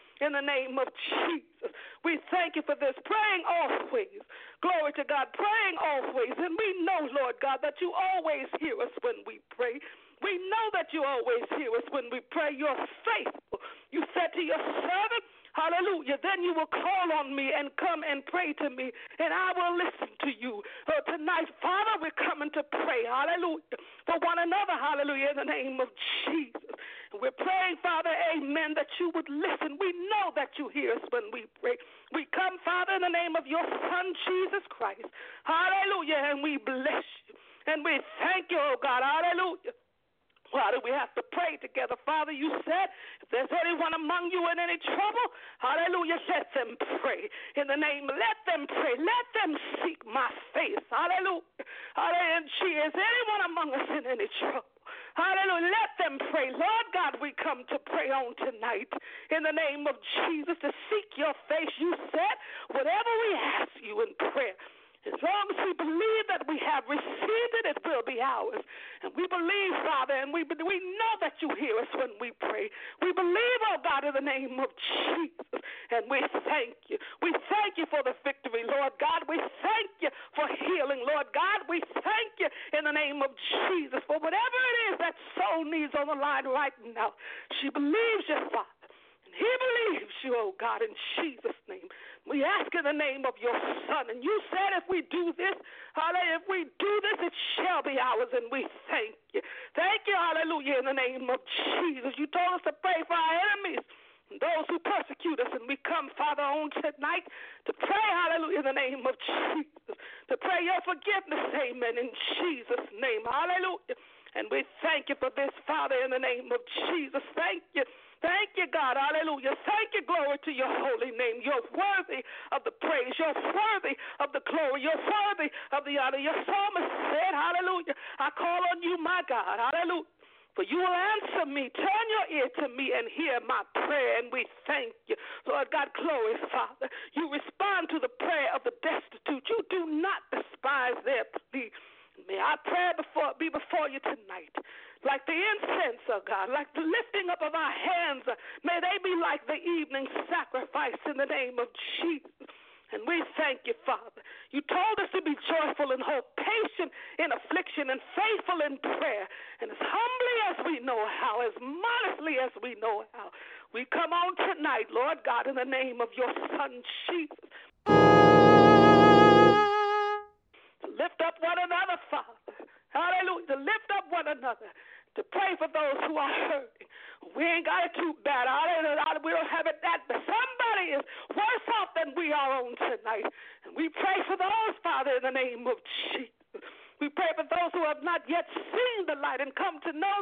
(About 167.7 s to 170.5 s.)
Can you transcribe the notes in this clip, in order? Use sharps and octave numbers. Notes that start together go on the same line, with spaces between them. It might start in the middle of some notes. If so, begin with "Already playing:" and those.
D#2 A#2 E3 F3 G#4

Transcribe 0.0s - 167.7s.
in the name of Jesus. We thank you for this. Praying always. Glory to God. Praying always. And we know, Lord God, that you always hear us when we pray. We know that you always hear us when we pray. You're faithful. You said to your servant, Hallelujah. Then you will call on me and come and pray to me, and I will listen to you. Uh, tonight, Father, we're coming to pray. Hallelujah. For one another. Hallelujah. In the name of Jesus. we're praying, Father, amen, that you would listen. We know that you hear us when we pray. We come, Father, in the name of your Son, Jesus Christ. Hallelujah. And we bless you. And we thank you, oh God. Hallelujah. Why do we have to pray together? Father, you said, if there's anyone among you in any trouble, hallelujah, let them pray. In the name, let them pray. Let them seek my face. Hallelujah. Hallelujah. She is anyone among us in any trouble. Hallelujah. Let them pray. Lord God, we come to pray on tonight in the name of Jesus to seek your face. You said, whatever we ask you in prayer, As long as we believe that we have received it, it will be ours. And we believe, Father, and we, we know that you hear us when we pray. We believe, oh God, in the name of Jesus. And we thank you. We thank you for the victory, Lord God. We thank you for healing, Lord God. We thank you in the name of Jesus for whatever it is that soul needs on the line right now. She believes you, Father. He believes you, oh God, in Jesus' name. We ask in the name of your Son. And you said if we do this, hallelujah, if we do this, it shall be ours. And we thank you. Thank you, hallelujah, in the name of Jesus. You told us to pray for our enemies those who persecute us. And we come, Father, on tonight to pray, hallelujah, in the name of Jesus. To pray your forgiveness, amen, in Jesus' name. Hallelujah. And we thank you for this, Father, in the name of Jesus. Thank you. Thank you, God. Hallelujah. Thank you. Glory to your holy name. You're worthy of the praise. You're worthy of the glory. You're worthy of the honor. Your psalmist said, Hallelujah. I call on you, my God. Hallelujah. For you will answer me. Turn your ear to me and hear my prayer, and we thank you. Lord God, glory, Father. You respond to the prayer of the destitute. You do not despise their plea. May our prayer before, be before you tonight. Like the incense, oh God, like the lifting up of our hands. May they be like the evening sacrifice in the name of Jesus. And we thank you, Father. You told us to be joyful and hope, patient in affliction, and faithful in prayer. And as humbly as we know how, as modestly as we know how, we come on tonight, Lord God, in the name of your Son, Jesus,